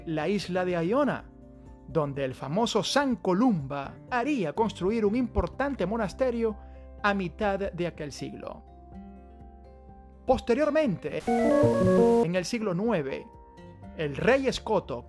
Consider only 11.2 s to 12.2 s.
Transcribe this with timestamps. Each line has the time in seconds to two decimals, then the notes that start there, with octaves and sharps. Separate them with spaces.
11.27 A#3 F#5
11.39 E5
11.44 D4
11.51 C#5
11.62 A#2 A#4
11.74 C#5
11.80 F#3
11.86 C#5
11.98 A#3 A#4